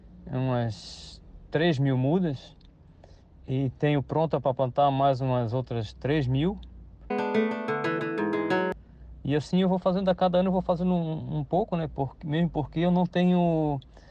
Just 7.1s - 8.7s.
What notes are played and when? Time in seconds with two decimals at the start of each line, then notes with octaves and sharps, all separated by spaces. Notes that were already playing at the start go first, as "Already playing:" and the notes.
Already playing: G#3 B3
7.18 D4
7.34 A3
7.51 D4
7.68 D3
7.84 E3
8.01 E3
8.18 G#2
8.33 G#3
8.50 F#3